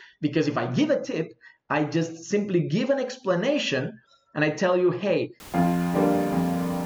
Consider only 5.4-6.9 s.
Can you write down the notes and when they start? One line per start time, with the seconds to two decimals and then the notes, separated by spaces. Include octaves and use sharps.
5.54 F2 F4
5.93 D3 G3 A#3
6.32 F2